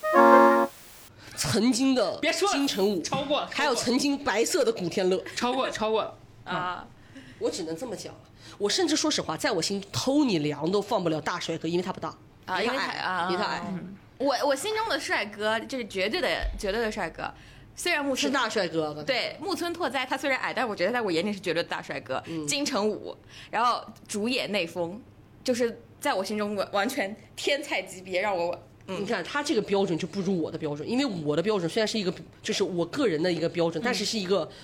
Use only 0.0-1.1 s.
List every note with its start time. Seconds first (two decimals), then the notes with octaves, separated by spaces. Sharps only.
0.04 D#5
0.14 A#3 C#4 F4 C#5
0.32 C5
0.49 A#4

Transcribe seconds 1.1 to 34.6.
曾经的别说金城武，超过了还有曾经白色的古天乐，超过超过了，啊，我只能这么讲了。我甚至说实话，在我心中，Tony 梁都放不了大帅哥，因为他不大。啊因为他矮，啊。比他矮，我我心中的帅哥就是绝对的绝对的帅哥，虽然木村是大帅哥。对木村拓哉，他虽然矮，但我觉得在我眼里是绝对的大帅哥。金城武，然后主演内丰，就是在我心中完完全天才级别，让我你看他这个标准就不如我的标准，因为我的标准虽然是一个，就是我个人的一个标准，但是是一个